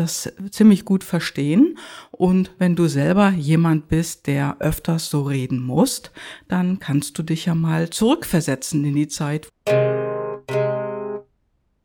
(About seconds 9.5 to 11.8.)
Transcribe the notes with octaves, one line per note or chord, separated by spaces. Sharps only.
C3 D#3 G#3
C3 D#3 G#3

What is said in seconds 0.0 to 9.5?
das ziemlich gut verstehen. Und wenn du selber jemand bist, der öfters so reden musst, dann kannst du dich ja mal zurückversetzen in die Zeit,